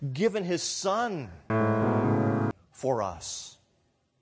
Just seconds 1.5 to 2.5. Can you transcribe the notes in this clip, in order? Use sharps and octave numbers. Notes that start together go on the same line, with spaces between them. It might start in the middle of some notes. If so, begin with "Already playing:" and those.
Already playing: A2
G#2
G#2 B2
A2 C#3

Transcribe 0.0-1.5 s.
given His Son